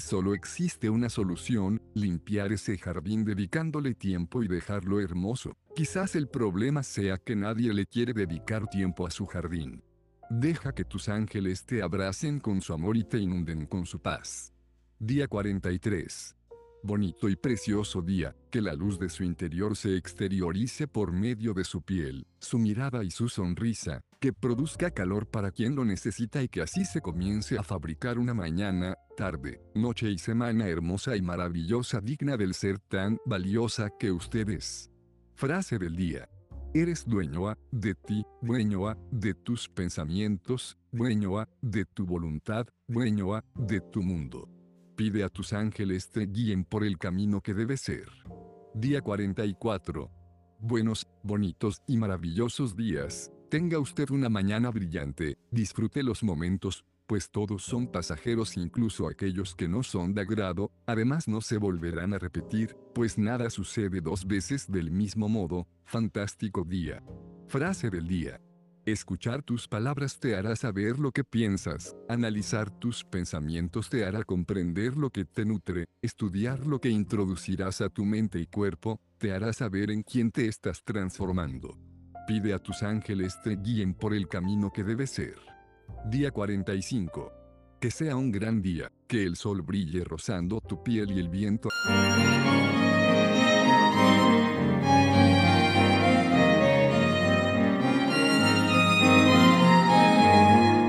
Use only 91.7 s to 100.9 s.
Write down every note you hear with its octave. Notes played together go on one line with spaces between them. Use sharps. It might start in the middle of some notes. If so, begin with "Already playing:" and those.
Already playing: F6
G2 G3 A#3
C#3 G3 A#3 F4
G#2 D#3 G3 C#4 C#6
G#2 F3 A#3 D#5
D#3 G#3 C4
A#2 G#3 C4 D#4 D#5
C3 D#3 G#3 A#5
G#2 G3 C4 D#4 C6
D#3 A#3 D#4
F2 C#3 G3
G2 G3 C#4 G#5
G2 F3 A#3 C#4 G5
G2 D#3 A#3 F4
G2 D#3 G3 C4 F4
A#2 F3 C4 F5
F2 C3 D#3 G#3 D#5
C#3 G#3 D#4 C#5
G2 F3 A#3 F4 D#5
G2 G3 C4
A#2 G3 C#4
C3 G3 C#4 F4 G5
D#3 G#3 C#4 F6
G#2 F3 C4 D#4
G#2 F3 G#3 D#6
G2 D#3 G#3 C4 D#4
A#2 F3 C4 F4 C6
C3 F3 C4 A#5
A#2 G#3 C4 D#4 G#5
G2 D#3 G#3
G#2 D#3 A#3 F4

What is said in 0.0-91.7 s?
Solo existe una solución, limpiar ese jardín dedicándole tiempo y dejarlo hermoso. Quizás el problema sea que nadie le quiere dedicar tiempo a su jardín. Deja que tus ángeles te abracen con su amor y te inunden con su paz. Día 43. Bonito y precioso día, que la luz de su interior se exteriorice por medio de su piel, su mirada y su sonrisa, que produzca calor para quien lo necesita y que así se comience a fabricar una mañana, tarde, noche y semana hermosa y maravillosa digna del ser tan valiosa que usted es. Frase del día. Eres dueño de ti, dueño de tus pensamientos, dueño de tu voluntad, dueño de tu mundo. Pide a tus ángeles te guíen por el camino que debe ser. Día 44. Buenos, bonitos y maravillosos días. Tenga usted una mañana brillante, disfrute los momentos, pues todos son pasajeros incluso aquellos que no son de agrado, además no se volverán a repetir, pues nada sucede dos veces del mismo modo, fantástico día. Frase del día. Escuchar tus palabras te hará saber lo que piensas, analizar tus pensamientos te hará comprender lo que te nutre, estudiar lo que introducirás a tu mente y cuerpo, te hará saber en quién te estás transformando. Pide a tus ángeles te guíen por el camino que debe ser. Día 45. Que sea un gran día, que el sol brille rozando tu piel y el viento